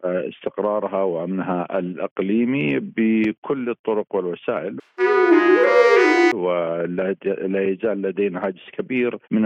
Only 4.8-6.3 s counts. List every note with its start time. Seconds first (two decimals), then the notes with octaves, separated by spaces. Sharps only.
4.98 B3 F#4
5.06 G#4
5.15 F#4
5.23 F4
5.31 G#3 D#4
5.39 F4
5.47 F#4
5.56 B4
5.64 A#3 C#5
5.73 B4
5.80 A#4
5.88 G#4
5.96 B3 F#4
6.04 D#4
6.13 F4